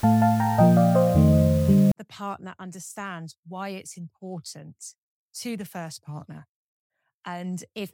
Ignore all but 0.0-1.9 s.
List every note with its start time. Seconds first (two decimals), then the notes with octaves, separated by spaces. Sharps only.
0.03 A2 A3 F5 A5
0.22 F5 A5
0.40 G5 A#5
0.58 A#2 F3 A#3 D#5 G5
0.77 D5 F5
0.95 C5 D#5
1.14 F2 D#3 A3
1.68 D3 G3